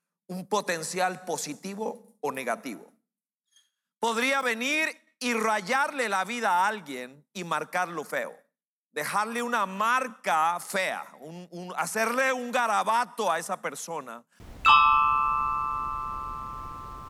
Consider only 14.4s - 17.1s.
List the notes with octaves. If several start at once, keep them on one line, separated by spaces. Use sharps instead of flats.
A5 C6 D6 E6 E7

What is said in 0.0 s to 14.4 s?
un potencial positivo o negativo. Podría venir y rayarle la vida a alguien y marcarlo feo. Dejarle una marca fea, hacerle un garabato a esa persona,